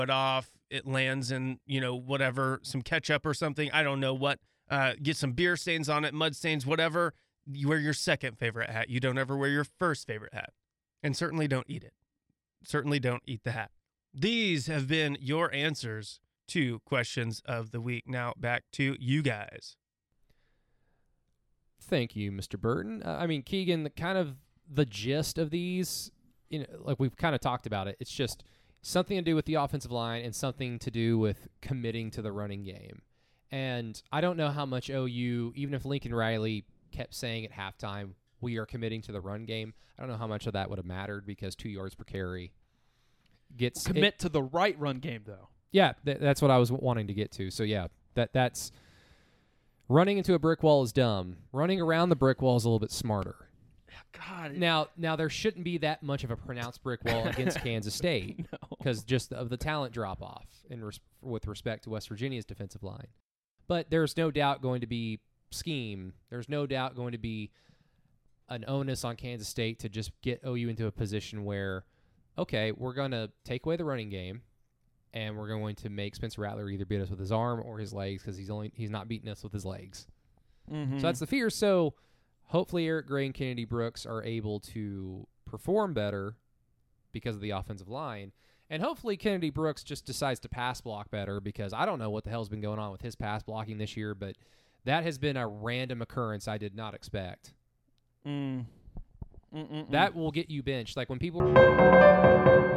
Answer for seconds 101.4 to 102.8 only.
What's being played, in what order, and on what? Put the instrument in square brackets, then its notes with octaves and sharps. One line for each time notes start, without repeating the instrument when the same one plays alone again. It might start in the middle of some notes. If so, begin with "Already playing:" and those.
Already playing: [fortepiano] D2
[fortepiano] D2 [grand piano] C5
[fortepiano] F#3 [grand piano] C5
[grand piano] C5
[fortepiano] F#3 [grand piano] D5
[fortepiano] D2 [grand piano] C5
[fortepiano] D2 [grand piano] C5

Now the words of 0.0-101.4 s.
it off, it lands in, you know, whatever, some ketchup or something. I don't know what. Uh, get some beer stains on it, mud stains, whatever. You wear your second favorite hat. You don't ever wear your first favorite hat. And certainly don't eat it. Certainly don't eat the hat. These have been your answers to questions of the week. Now back to you guys. Thank you, Mr. Burton. Uh, I mean, Keegan, the kind of the gist of these, you know, like we've kind of talked about it. It's just something to do with the offensive line and something to do with committing to the running game. And I don't know how much OU, even if Lincoln Riley kept saying at halftime, we are committing to the run game. I don't know how much of that would have mattered because two yards per carry gets Commit it- to the right run game though. yeah, th- that's what I was wanting to get to. So yeah, that that's running into a brick wall is dumb. Running around the brick wall is a little bit smarter. God, Now, now there shouldn't be that much of a pronounced brick wall against Kansas State because just of the talent drop off in res- with respect to West Virginia's defensive line. But there's no doubt going to be scheme. There's no doubt going to be an onus on Kansas State to just get OU into a position where, okay, we're going to take away the running game, and we're going to make Spencer Rattler either beat us with his arm or his legs because he's only he's not beating us with his legs. Mm-hmm. So that's the fear. So hopefully Eric Gray and Kennedy Brooks are able to perform better because of the offensive line. And hopefully Kennedy Brooks just decides to pass block better because I don't know what the hell's been going on with his pass blocking this year, but that has been a random occurrence I did not expect. Mm. That will get you benched. Like when people